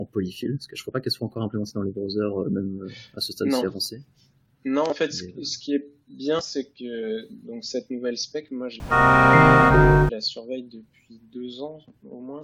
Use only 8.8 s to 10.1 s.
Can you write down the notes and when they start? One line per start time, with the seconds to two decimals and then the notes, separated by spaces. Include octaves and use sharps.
8.91 C3 G3 A#3 F#4 A#4 D#5
9.33 D#3 C7
9.70 G1 D3 D#4 F#4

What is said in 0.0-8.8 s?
polyfill, parce que je crois pas qu'elle soit encore implémentée dans les browsers, euh, même euh, à ce stade si avancé. Non, en fait, ce, qui est bien, c'est que donc cette nouvelle spec, moi, je